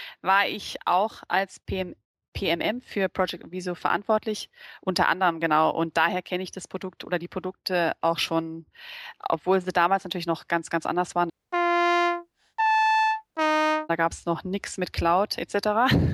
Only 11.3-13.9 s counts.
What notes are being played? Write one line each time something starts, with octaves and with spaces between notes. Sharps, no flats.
F4
A5
D#4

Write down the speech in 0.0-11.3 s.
war ich auch als PM, PMM für Project Viso verantwortlich, unter anderem genau. Und daher kenne ich das Produkt oder die Produkte auch schon, obwohl sie damals natürlich noch ganz, ganz anders waren.